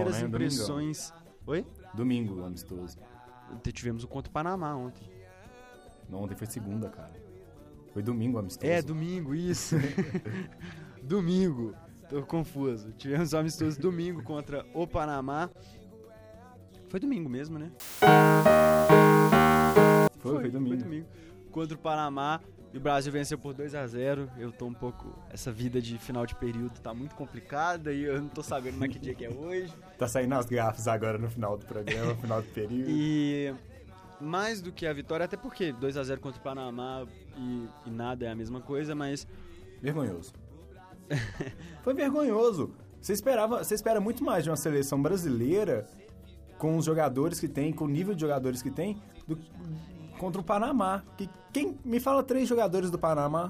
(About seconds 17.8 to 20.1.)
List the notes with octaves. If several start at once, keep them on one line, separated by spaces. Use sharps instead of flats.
D#3 G#3 F#5
D#2 D#5
D#3 G#3
D#2
D#3 G#3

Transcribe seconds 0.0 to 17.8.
primeiras né? impressões. Oi? Domingo, amistoso. Tivemos o contra o Panamá ontem. Não, ontem foi segunda, cara. Foi domingo, amistoso. É, domingo, isso. domingo. Tô confuso. Tivemos o amistoso domingo contra o Panamá. Foi domingo mesmo, né?